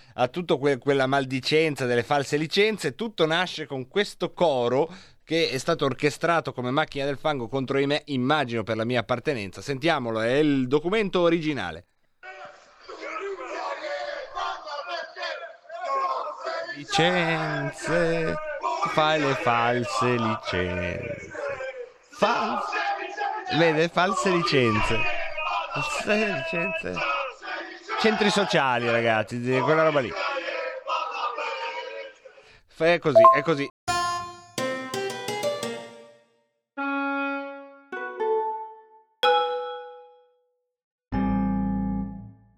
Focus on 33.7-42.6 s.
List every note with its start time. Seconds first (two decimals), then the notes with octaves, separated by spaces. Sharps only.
33.88 F4
34.58 C4
34.94 G4
35.10 B4
35.28 G#4
35.43 D5
35.63 A#3
36.77 C#4
37.92 F#4 B4
38.20 A4
39.23 B4 G#5 E6
41.12 A1 G3 C4 G#5